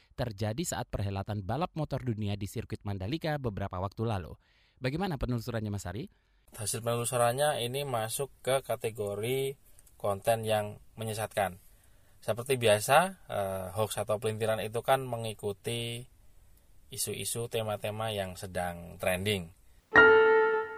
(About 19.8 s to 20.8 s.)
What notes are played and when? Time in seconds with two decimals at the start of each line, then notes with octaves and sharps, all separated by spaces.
19.96 A4 F6 A#6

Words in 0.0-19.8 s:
terjadi saat perhelatan balap motor dunia di sirkuit Mandalika beberapa waktu lalu. Bagaimana penelusurannya Mas Ari? hasil penelusurannya ini masuk ke kategori konten yang menyesatkan. Seperti biasa, eh, hoax atau pelintiran itu kan mengikuti isu-isu tema-tema yang sedang trending.